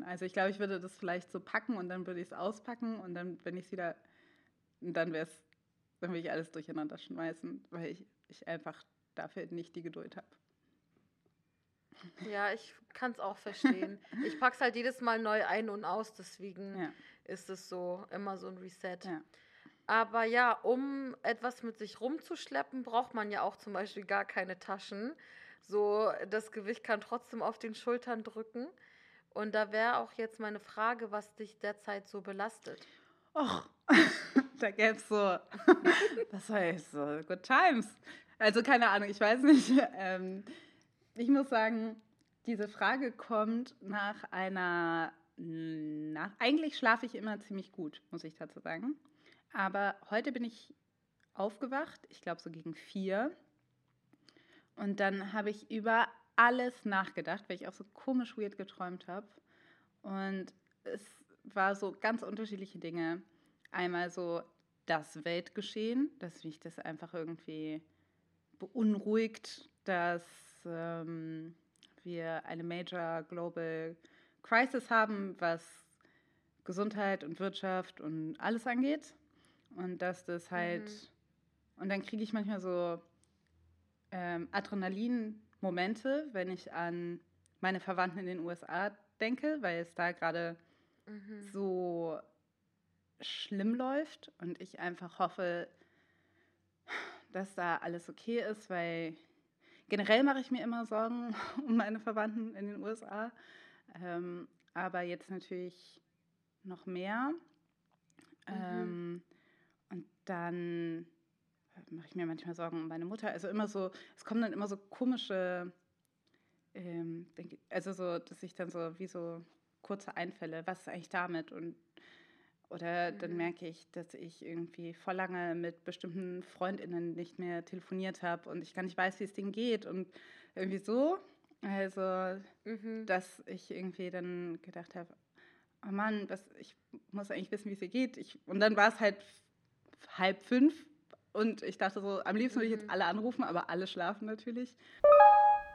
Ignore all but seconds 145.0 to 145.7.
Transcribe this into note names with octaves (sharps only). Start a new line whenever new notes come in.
D5
D#6
G#5